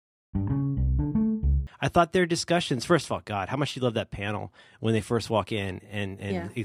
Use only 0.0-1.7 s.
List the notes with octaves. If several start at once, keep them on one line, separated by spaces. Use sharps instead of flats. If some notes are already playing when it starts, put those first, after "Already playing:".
G2
C#3
C2
D3
A3
C#2